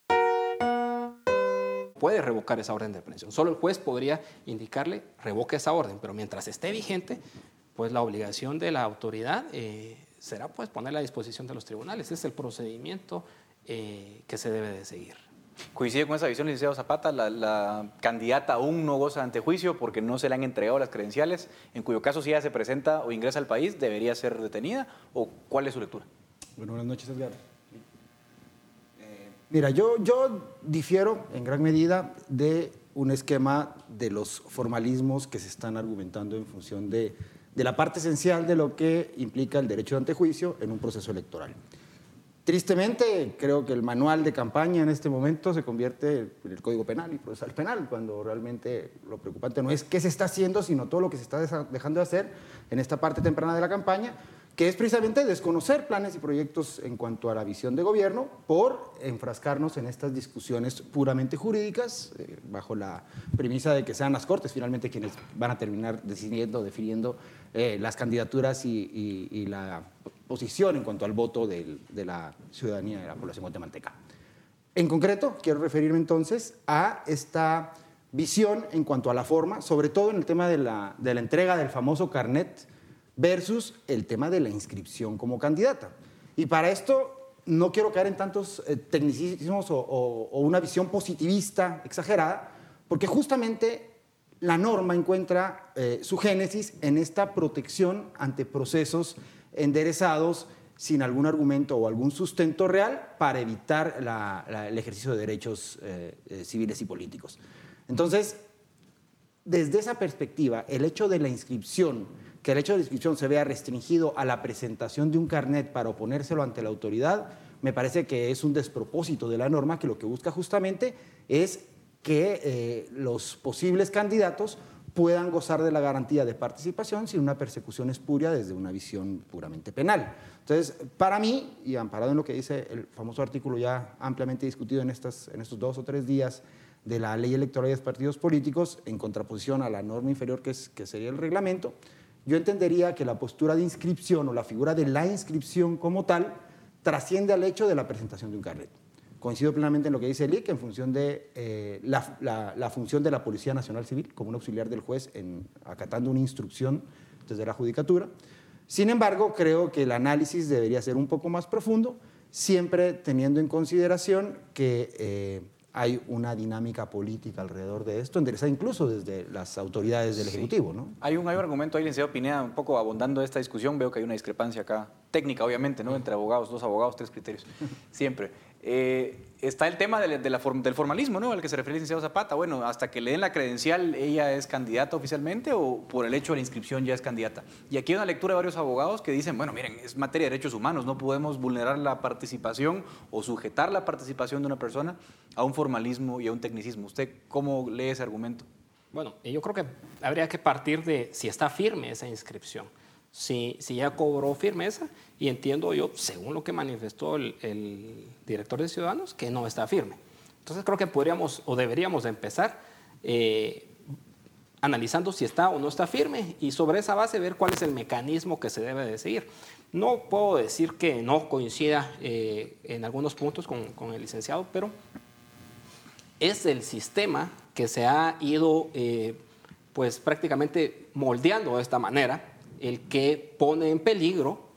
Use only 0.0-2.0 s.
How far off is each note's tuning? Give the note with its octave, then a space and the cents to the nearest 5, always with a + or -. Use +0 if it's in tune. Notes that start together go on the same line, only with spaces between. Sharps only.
F#4 +0 A#4 +0
A#3 +45 F#5 -35
G3 +0 B4 +45